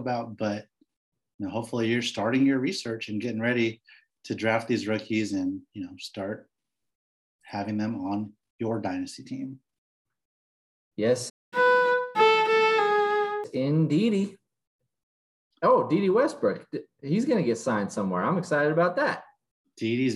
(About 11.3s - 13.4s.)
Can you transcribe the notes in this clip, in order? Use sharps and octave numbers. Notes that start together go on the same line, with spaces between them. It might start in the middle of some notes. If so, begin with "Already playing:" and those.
B4
A4
A4
G#4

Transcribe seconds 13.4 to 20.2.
indeedy. Oh, Dede Westbrook. He's going to get signed somewhere. I'm excited about that. Dede's